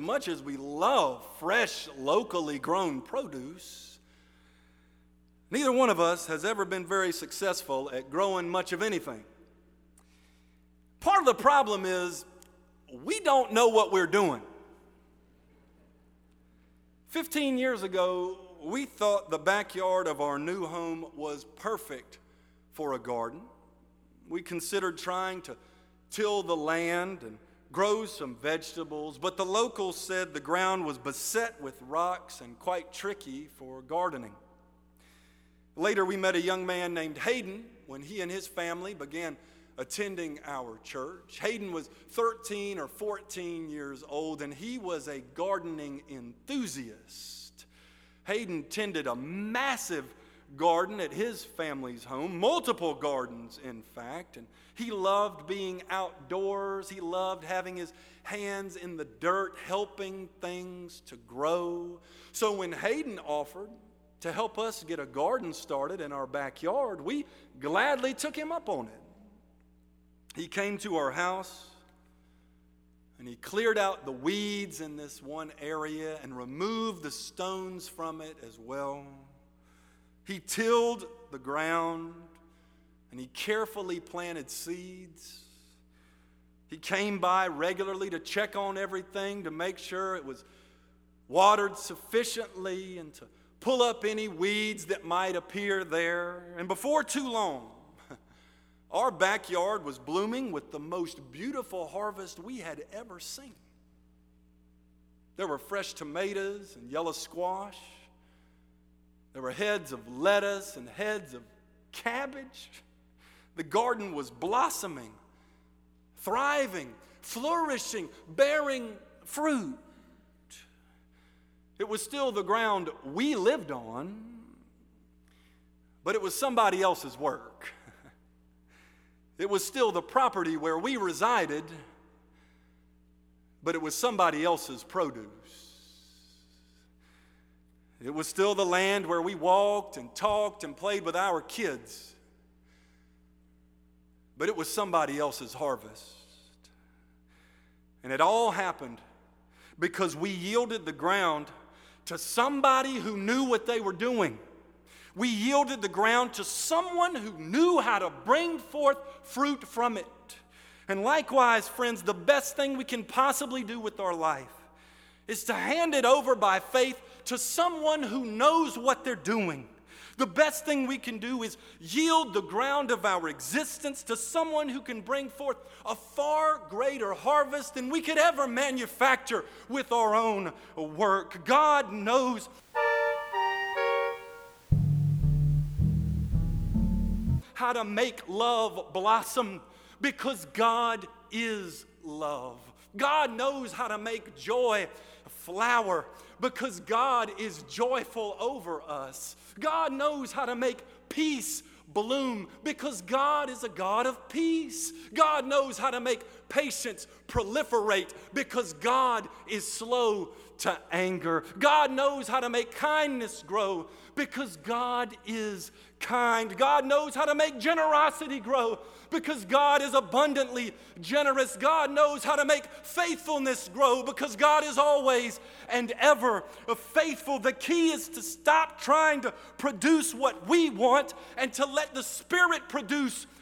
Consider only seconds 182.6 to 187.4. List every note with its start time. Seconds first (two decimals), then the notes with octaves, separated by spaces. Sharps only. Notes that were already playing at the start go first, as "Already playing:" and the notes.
182.76 A#4 D5 A5
183.34 G4 A#5
183.75 G4 A#4 C#5
184.72 G#2 D3 F3
185.19 E1 D3
185.78 D2 A2 D#3 G3
186.31 D1 A#1 G2 E3
186.74 D#1 F3 F#3 A3
187.27 E2 C3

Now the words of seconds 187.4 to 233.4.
how to make love blossom because God is love. God knows how to make joy flower because God is joyful over us. God knows how to make peace bloom because God is a God of peace. God knows how to make patience proliferate because God is slow to anger. God knows how to make kindness grow because God is kind. God knows how to make generosity grow because God is abundantly generous. God knows how to make faithfulness grow because God is always and ever faithful. The key is to stop trying to produce what we want and to let the Spirit produce